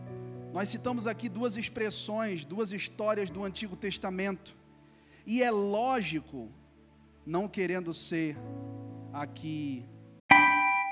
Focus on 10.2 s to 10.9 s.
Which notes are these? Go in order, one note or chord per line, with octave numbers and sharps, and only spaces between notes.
D4 G5 B5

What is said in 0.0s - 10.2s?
Nós citamos aqui duas expressões, duas histórias do Antigo Testamento. E é lógico, não querendo ser aqui,